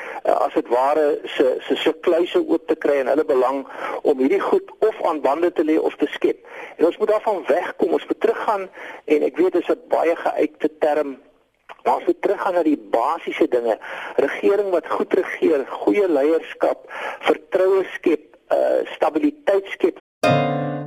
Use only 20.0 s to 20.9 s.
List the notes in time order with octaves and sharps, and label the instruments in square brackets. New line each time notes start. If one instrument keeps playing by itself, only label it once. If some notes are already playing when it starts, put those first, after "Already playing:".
[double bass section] D3 [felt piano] B3 C#4 D4 [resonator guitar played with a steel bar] C5 D#5 F5